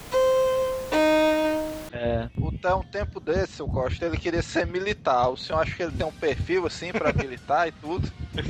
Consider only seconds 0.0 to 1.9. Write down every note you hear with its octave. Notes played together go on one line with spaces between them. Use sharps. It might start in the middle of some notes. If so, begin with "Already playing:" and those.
C5
D#4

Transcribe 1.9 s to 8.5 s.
É. Até um tempo desse, seu Costa, ele queria ser militar. O senhor acha que ele tem um perfil assim pra militar e tudo?